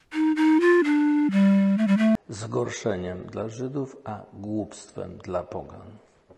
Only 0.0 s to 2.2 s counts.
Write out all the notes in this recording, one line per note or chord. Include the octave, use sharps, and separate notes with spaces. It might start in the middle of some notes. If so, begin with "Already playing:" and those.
D#4
D#4
F4
D4
G3
A3
G3
A3